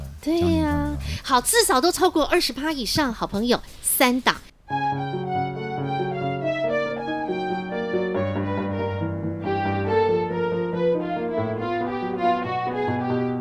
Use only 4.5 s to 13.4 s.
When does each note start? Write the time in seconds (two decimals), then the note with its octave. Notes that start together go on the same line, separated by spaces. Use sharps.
4.70 C#3 G#5
4.92 C#3
4.99 G5
5.13 F#3
5.27 F#5
5.35 C#3
5.56 A3 F#5
5.78 C#3
5.85 G5
5.99 F#3
6.14 F5
6.21 C#3
6.42 D#4 E5
6.64 A#3
6.71 D5
6.86 A#3
7.00 G#5
7.07 D#4
7.28 F#3 G5
7.50 F#3
7.71 A#3 D5
7.93 F#3
8.15 G2 C#5
8.36 G2
8.43 B4
8.58 G2
8.72 A#4
8.79 G2
9.01 E3
9.23 E3
9.44 G2 G4
9.65 G2
9.87 A#3 A4
10.08 F3
10.30 F3 A#4
10.52 F3
10.73 F3 B4
10.94 D#4
11.02 F4
11.16 A#3
11.31 E4
11.37 A2
11.59 B3 F4
11.81 B3
11.88 G4
12.02 F#3
12.17 F4
12.24 B3
12.45 B2 F#4
12.67 B3
12.74 G#4
12.88 B2
13.02 G4
13.10 B2